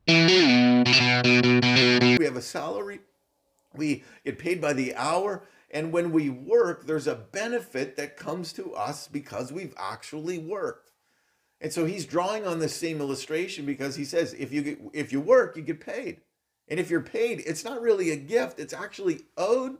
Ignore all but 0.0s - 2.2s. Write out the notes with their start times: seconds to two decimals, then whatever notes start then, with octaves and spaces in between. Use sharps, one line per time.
0.08 E3
0.28 F#3
0.47 B2
0.86 B2
0.92 C3
1.00 B2
1.24 B2
1.43 B2
1.62 B2
1.76 C3
1.82 B2
2.01 B2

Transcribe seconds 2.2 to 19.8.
we have a salary, we get paid by the hour. And when we work, there's a benefit that comes to us because we've actually worked. And so he's drawing on the same illustration because he says if you get, if you work, you get paid. And if you're paid, it's not really a gift, it's actually owed